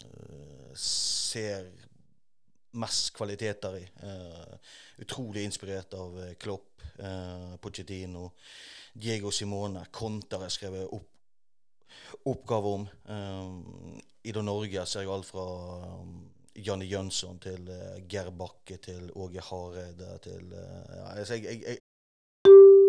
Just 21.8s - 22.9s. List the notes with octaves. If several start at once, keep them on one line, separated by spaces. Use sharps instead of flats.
G4